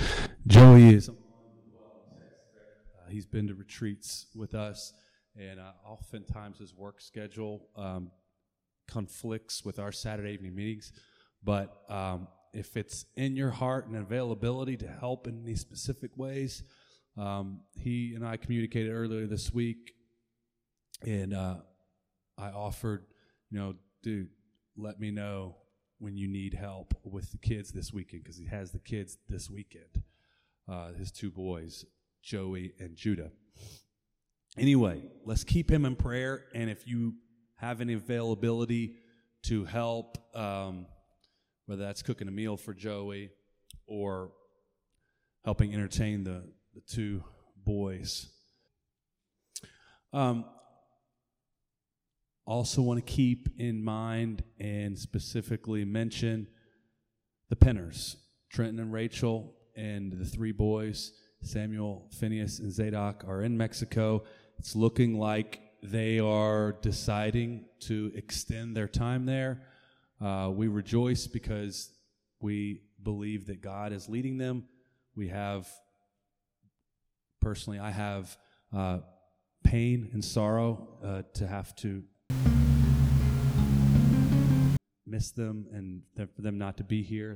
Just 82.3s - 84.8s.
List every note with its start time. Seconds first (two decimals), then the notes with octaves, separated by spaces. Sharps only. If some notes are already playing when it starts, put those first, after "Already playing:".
Already playing: C3
82.45 C#2 A#3
82.83 C3
83.20 C#3
83.58 C#2
83.95 F1 A#3
84.13 C4
84.31 C#3 C#4
84.50 C4